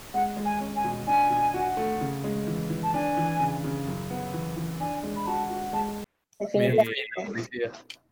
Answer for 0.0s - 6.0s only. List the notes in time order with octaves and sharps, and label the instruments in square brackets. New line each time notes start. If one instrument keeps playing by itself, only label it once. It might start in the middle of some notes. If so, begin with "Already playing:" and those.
[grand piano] G#3 [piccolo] F#5
[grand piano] G#3
[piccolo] G#5
[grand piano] C#4
[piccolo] G#5
[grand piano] B2
[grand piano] D4 [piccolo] G#5
[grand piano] B2
F#4
A3
C#3
G#3
E3
E3
[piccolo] A5
[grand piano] D4 [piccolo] G#5
[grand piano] E3
C#3
C#3
F#2
B3
E3
E3
[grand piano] D4 [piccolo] G#5
[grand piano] G#3
[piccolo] B5
[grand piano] F#4 [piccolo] A5
[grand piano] F#4
[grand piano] G#3 [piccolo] A5